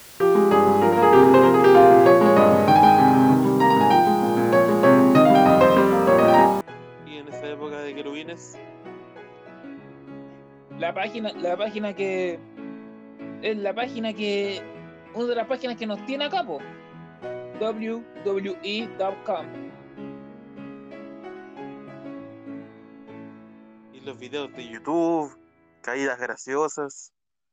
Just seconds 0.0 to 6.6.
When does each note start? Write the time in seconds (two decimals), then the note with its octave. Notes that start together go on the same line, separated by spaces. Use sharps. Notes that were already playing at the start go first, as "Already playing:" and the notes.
0.20 F3 G4
0.35 G#3
0.51 G2 G#4
0.66 G2
0.82 F3 A#4
0.92 A#4
0.97 A#3
1.02 G#4
1.13 C3 G4
1.23 G4
1.28 C3
1.34 C5
1.43 F3 A#4
1.54 G#4
1.59 A#3 G4
1.75 A#2 F4
1.90 A#2
2.05 F3 C#5
2.21 G#3 C#5
2.36 G2 D#5
2.52 G2
2.68 D#3 G5
2.76 G#5
2.83 G#3 G5
2.98 C3 G#5
3.14 C3
3.29 D#3
3.45 G3
3.60 A#3 A#5
3.70 A#5
3.76 G#2 G#5
3.90 F3 G5
4.06 G#3
4.22 A#2
4.37 A#2
4.53 F3 C#5
4.68 G#3
4.83 C3 C#5
4.99 C3
5.15 D#3 D#5
5.25 F5
5.30 G3 G5
5.46 F2 D#5
5.61 F2 C5
5.76 G3 G4
5.92 A#3
6.07 A#2 C#5
6.18 D#5
6.23 A#2
6.28 G5
6.34 A#5
6.38 G3 G#5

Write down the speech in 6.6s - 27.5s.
y en esa época de querubines. la página, la página que es la página que una de las páginas que nos tiene acá, po. WWE.com. los videos de YouTube, caídas graciosas,